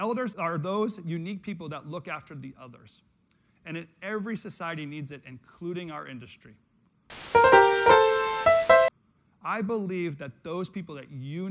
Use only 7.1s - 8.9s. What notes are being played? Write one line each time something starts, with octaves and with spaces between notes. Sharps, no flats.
A#4
C5
G4 A#4
A#4
A4 C5
E5
C5 E5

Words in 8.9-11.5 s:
I believe that those people that you